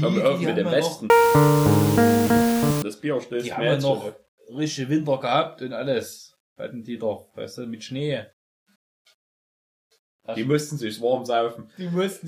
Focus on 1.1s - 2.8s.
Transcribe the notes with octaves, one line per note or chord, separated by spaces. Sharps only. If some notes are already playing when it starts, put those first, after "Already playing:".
Already playing: A#4
D3
G#2
A#3
A#3
D3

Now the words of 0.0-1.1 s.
Komm auf die mit dem Westen,